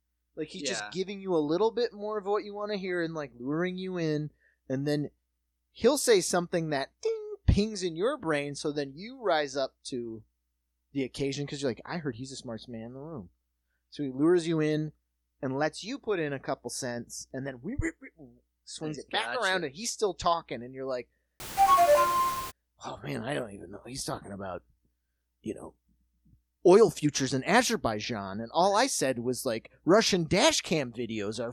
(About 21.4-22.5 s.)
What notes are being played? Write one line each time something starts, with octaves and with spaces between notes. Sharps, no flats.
G5
C#6
F5
D5
C6